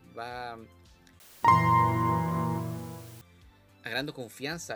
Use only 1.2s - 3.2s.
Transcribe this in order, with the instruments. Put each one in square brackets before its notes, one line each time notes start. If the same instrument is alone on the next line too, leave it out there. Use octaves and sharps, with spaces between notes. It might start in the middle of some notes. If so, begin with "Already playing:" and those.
[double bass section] F#2 A#2 E3 [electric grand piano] A#5 C6